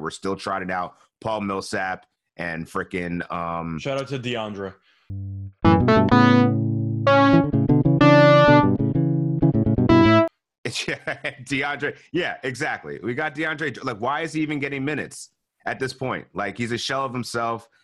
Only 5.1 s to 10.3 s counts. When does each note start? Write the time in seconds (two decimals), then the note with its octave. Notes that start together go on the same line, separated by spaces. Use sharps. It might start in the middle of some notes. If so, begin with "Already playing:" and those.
Already playing: G2
5.64 F#2 A2 E3
5.80 G2 B2
5.88 A3
5.96 G2 B2
6.11 A2 C#3 B3
7.07 C#4
7.33 E3
7.44 D3
7.53 A2 C#3
7.69 B2 D3
7.85 C#3 E3
8.01 C#3 E3 D4
8.48 B2 D3
8.63 G2 B2
8.79 A2 C#3
8.95 C#3 E3
9.42 C#3 E3
9.54 A2 C#3
9.66 A2 C#3
9.78 G2 B2
9.89 G2 B2 E4
10.05 A2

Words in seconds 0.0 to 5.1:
We're still trotting out Paul Millsap and freaking um, Shout out to DeAndre.